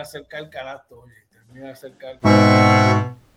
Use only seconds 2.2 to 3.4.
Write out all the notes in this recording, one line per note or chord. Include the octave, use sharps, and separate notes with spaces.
G#2 B2 C4 E5 C#6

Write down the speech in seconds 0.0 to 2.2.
cerca del canasto, oye termina cerca del